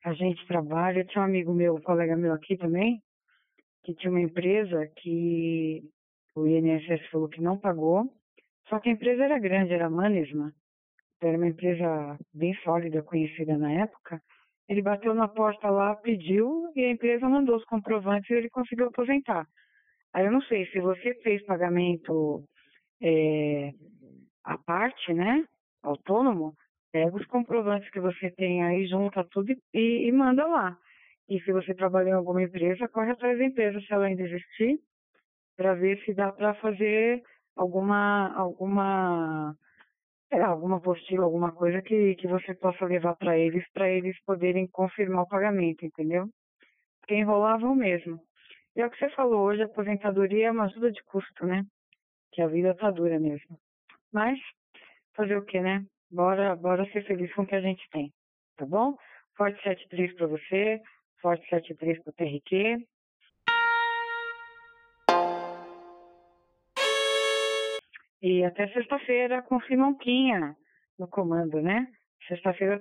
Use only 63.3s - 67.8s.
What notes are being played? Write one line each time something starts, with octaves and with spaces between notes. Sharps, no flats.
A#4
F3
A4 C#5